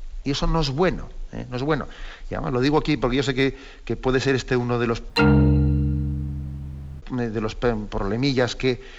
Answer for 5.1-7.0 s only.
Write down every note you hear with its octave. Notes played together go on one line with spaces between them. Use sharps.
D2 C#3 G#3 D4 A#4 A#5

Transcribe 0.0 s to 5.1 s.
Y eso no es bueno. ¿Eh? No es bueno. Y además lo digo aquí porque yo sé que, puede ser este uno de los,